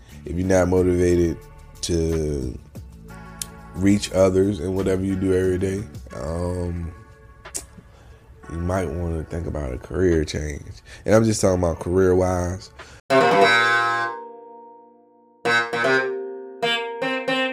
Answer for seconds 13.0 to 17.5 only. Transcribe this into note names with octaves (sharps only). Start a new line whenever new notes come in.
C3
A#2
G2
A#2
A#2
A#2
C3
A#3
C4
C4